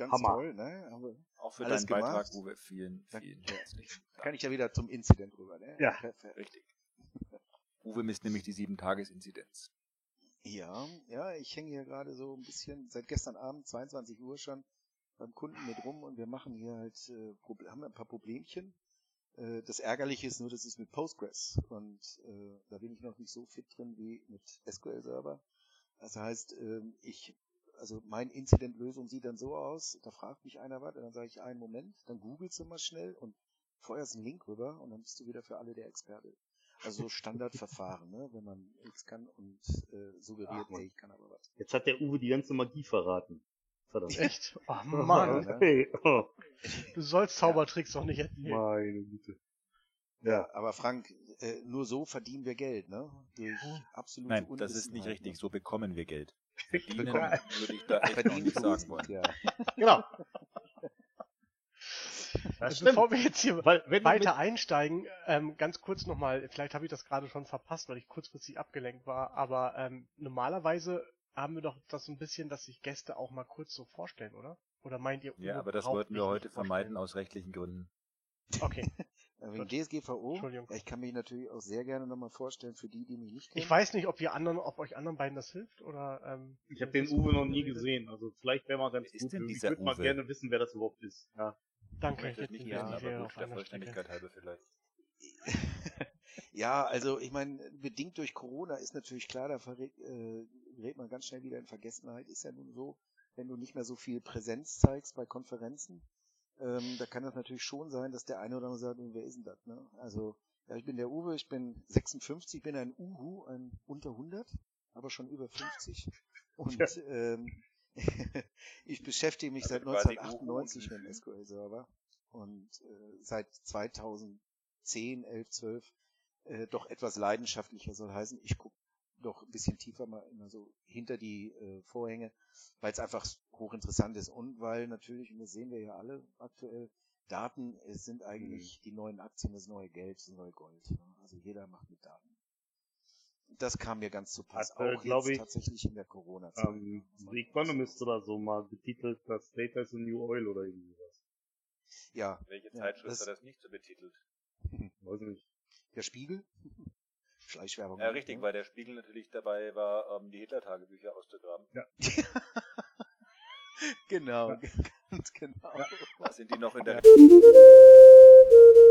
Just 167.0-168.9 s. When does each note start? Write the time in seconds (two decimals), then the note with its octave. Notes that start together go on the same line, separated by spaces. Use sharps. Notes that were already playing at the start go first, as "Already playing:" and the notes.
167.05 A4
167.18 D4
167.29 F4
167.42 A#4
167.54 C5
168.51 A#4
168.75 A#4